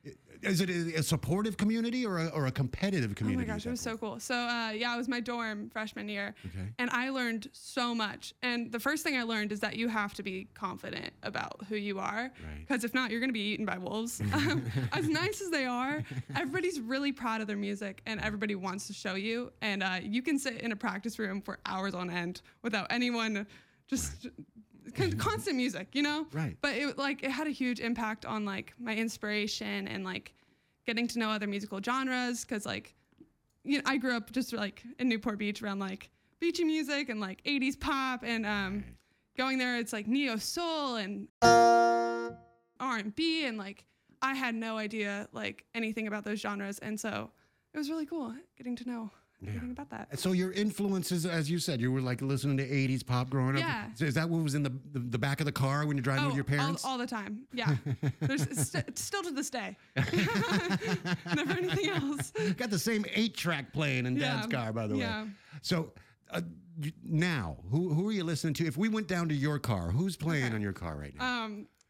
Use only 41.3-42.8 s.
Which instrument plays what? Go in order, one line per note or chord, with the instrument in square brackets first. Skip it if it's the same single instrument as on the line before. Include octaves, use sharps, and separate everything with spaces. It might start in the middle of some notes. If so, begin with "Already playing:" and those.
[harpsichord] A#3 F4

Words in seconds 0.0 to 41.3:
is it a, supportive community or a, or a competitive community? Oh my gosh, it was so cool. So uh, yeah, it was my dorm freshman year, Okay. and I learned so much. And the first thing I learned is that you have to be confident about who you are, Right. because if not, you're going to be eaten by wolves. um, as nice as they are, everybody's really proud of their music, and everybody wants to show you. And uh, you can sit in a practice room for hours on end without anyone just. con- Constant music, you know. Right. But it like it had a huge impact on like my inspiration and like getting to know other musical genres because like you know, I grew up just like in Newport Beach around like beachy music and like 80s pop and um, going there it's like neo soul and